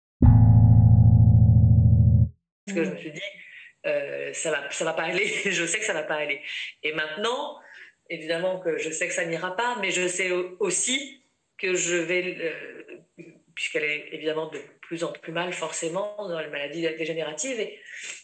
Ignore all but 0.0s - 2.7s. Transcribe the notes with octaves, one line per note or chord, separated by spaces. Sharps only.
E1 A2 B3